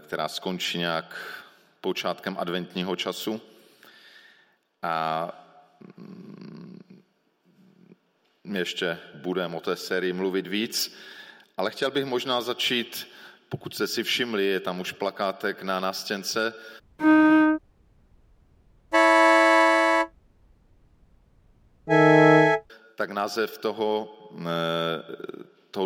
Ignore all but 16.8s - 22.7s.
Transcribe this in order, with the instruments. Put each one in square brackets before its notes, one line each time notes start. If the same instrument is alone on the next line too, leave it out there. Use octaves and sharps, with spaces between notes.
[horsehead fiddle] D#4
[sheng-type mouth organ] E4 C#5 A5 B5
[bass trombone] D#3 [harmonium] A4 E5 G#5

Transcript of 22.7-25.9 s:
tak název toho, eh, toho